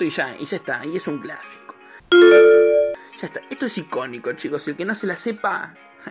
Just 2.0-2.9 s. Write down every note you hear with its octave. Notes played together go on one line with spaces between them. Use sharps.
F4
A4
D5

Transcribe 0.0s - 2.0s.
y ya, y ya está, y es un clásico.